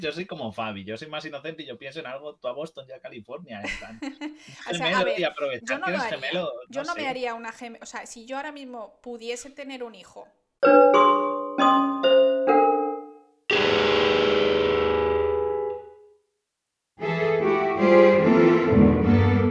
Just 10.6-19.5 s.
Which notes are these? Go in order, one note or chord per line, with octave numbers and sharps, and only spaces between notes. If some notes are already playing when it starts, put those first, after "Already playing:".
D4 B4 C#5
G#4 C6 C#6 D#6
C#4 D#5 C6 D#6
C5 E5
D4 A4 A#4 F#5
G4 G#4 B4
E3 G#4 A4 E5
A3 E4 F#4 G4
G3 F4 G4 G#4 C5
E3 A#3 C4 E4 F4 A4
E2 G#2 B2 D3 D#3
G2 A#3 B3 A4